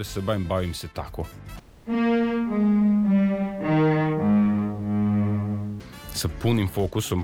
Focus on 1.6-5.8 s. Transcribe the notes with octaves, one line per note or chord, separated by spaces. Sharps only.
A#3
G#3
G3
D#3
G#2
G#2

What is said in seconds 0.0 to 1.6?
se bavim, bavim se tako